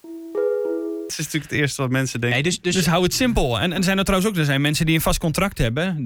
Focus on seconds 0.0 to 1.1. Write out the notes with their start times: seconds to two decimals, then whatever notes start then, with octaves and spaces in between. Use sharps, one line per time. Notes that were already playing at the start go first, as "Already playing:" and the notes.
0.04 E4
0.35 G#4 B4
0.65 E4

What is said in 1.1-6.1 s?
Dat is natuurlijk het eerste wat mensen denken. Nee, dus, dus, dus, hou het simpel. En, en zijn er trouwens ook er zijn mensen die een vast contract hebben.